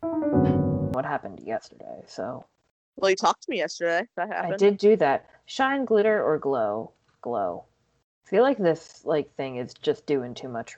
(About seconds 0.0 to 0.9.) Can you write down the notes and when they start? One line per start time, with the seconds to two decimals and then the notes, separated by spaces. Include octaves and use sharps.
0.03 E4
0.12 D#4
0.22 D4
0.33 G#1 F#2 D3 F#3 B3 C#4